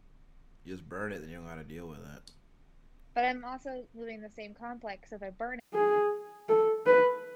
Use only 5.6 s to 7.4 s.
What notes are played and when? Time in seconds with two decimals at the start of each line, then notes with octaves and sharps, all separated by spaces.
5.74 G#4
6.49 A4
6.86 B4